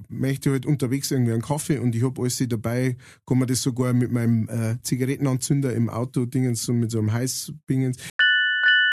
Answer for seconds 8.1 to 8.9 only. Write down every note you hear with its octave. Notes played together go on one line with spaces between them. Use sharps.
F#6 A6 F#7
F#6 A6 F#7